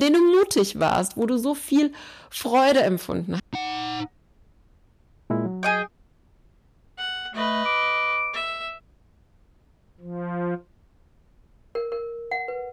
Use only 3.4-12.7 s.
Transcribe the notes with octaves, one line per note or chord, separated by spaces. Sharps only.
D#4 F#5
A#2 G#3 E4
F#3
G#4 D#5 G5
F#5
A3 B4 D#5
D6
E5
F3
A#4
A#4
F#5
B4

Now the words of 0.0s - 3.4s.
denen du mutig warst, wo du so viel Freude empfunden